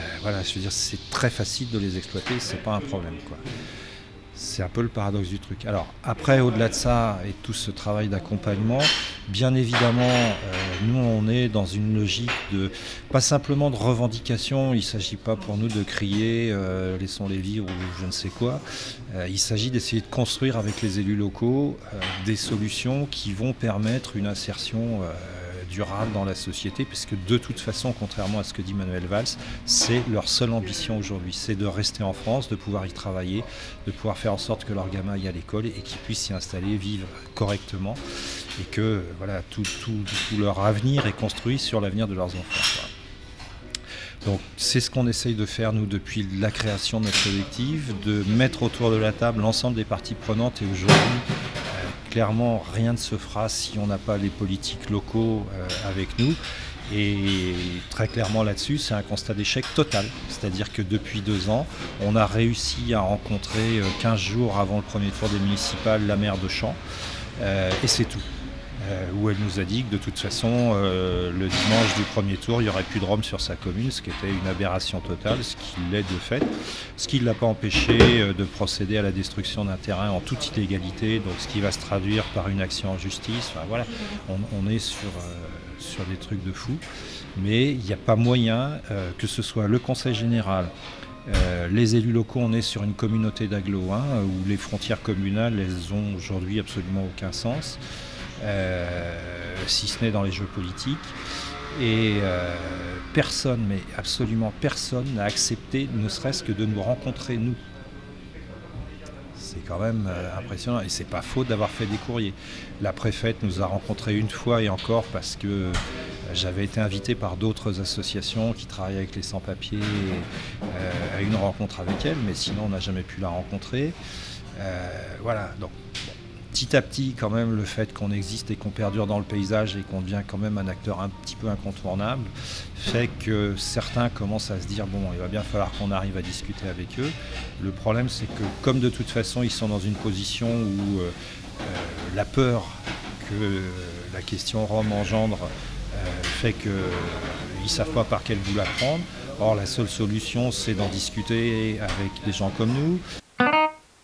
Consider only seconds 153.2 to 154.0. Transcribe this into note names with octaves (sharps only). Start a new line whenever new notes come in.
B3
D4
D#4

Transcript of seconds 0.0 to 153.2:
voilà, je veux dire, c'est très facile de les exploiter, c'est pas un problème quoi. C'est un peu le paradoxe du truc. Alors après, au-delà de ça et tout ce travail d'accompagnement, bien évidemment, euh, nous on est dans une logique de pas simplement de revendication. Il ne s'agit pas pour nous de crier euh, laissons-les vivre ou je ne sais quoi. Euh, il s'agit d'essayer de construire avec les élus locaux des solutions qui vont permettre une insertion durable dans la société, puisque de toute façon, contrairement à ce que dit Manuel Valls, c'est leur seule ambition aujourd'hui, c'est de rester en France, de pouvoir y travailler, de pouvoir faire en sorte que leur gamin aille à l'école et qu'ils puissent s'y installer, vivre correctement, et que voilà, tout, tout, leur avenir est construit sur l'avenir de leurs enfants. Donc c'est ce qu'on essaye de faire nous depuis la création de notre collectif, de mettre autour de la table l'ensemble des parties prenantes et aujourd'hui clairement, rien ne se fera si on n'a pas les politiques locaux euh, avec nous. Et très clairement là-dessus, c'est un constat d'échec total. C'est-à-dire que depuis deux ans, on a réussi à rencontrer 15 euh, jours avant le premier tour des municipales la maire de Champs. Euh, et c'est tout. Où elle nous a dit que de toute façon, le dimanche du premier tour, il n'y aurait plus de Roms sur sa commune, ce qui était une aberration totale, ce qui l'est de fait, ce qui ne l'a pas empêché de procéder à la destruction d'un terrain en toute illégalité, donc ce qui va se traduire par une action en justice. Enfin, voilà, on, est sur, sur des trucs de fou, mais il n'y a pas moyen que ce soit le Conseil général, euh, les élus locaux, on est sur une communauté d'agglo hein, où les frontières communales, elles ont aujourd'hui absolument aucun sens, euh, si ce n'est dans les jeux politiques. Et euh, personne, mais absolument personne n'a accepté, ne serait-ce que de nous rencontrer, nous. C'est quand même impressionnant et c'est pas faute d'avoir fait des courriers. La préfète nous a rencontrés une fois et encore parce que j'avais été invité par d'autres associations qui travaillent avec les sans-papiers euh, à une rencontre avec elle, mais sinon on n'a jamais pu la rencontrer. Euh, voilà, donc petit à petit quand même le fait qu'on existe et qu'on perdure dans le paysage et qu'on devient quand même un acteur un petit peu incontournable fait que certains commencent à se dire bon il va bien falloir qu'on arrive à discuter avec eux. Le problème c'est que comme de toute façon ils sont dans une position où euh, la peur que la question Rome engendre euh, fait qu'ils ne savent pas par quel bout la prendre. Or, la seule solution, c'est d'en discuter avec des gens comme nous.